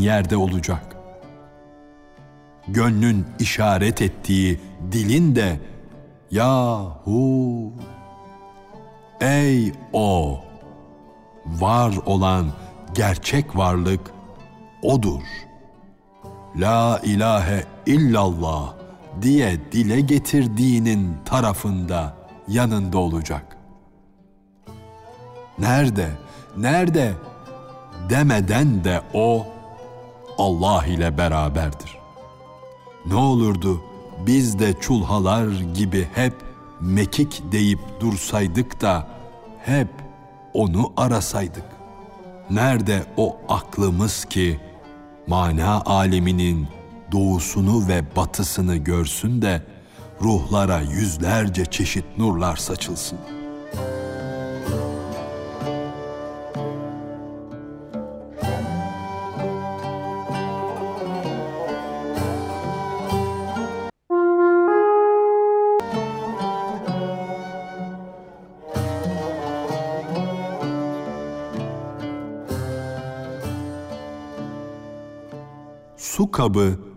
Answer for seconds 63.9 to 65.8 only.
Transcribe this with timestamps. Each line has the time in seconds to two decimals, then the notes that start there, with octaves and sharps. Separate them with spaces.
64.10 F4
64.38 F4
64.68 G#4